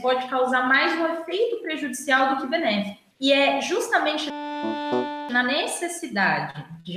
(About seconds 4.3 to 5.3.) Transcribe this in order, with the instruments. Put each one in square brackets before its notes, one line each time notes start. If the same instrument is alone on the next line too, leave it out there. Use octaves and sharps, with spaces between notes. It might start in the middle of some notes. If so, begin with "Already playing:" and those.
Already playing: [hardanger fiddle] D4
[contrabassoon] A2
B2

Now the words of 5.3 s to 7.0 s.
na necessidade de